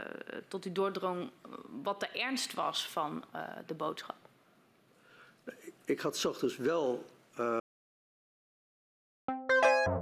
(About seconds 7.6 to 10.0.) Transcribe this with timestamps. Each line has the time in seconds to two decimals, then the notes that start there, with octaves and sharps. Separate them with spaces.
9.28 C4
9.49 C5
9.63 C5 D5 E5 G#5
9.86 F#2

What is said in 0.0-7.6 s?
tot u doordrong wat de ernst was van de boodschap? Ik had s ochtends wel